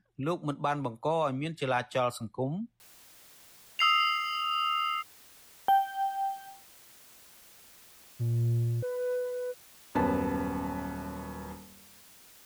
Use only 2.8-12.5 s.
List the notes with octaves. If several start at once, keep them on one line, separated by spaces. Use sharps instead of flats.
D#6 E6 C7 F7
G5
A#2
B4
D#1 F#2 B3 A5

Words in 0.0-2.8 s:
លោកមិនបានបង្កឲ្យមានចលាចលសង្គម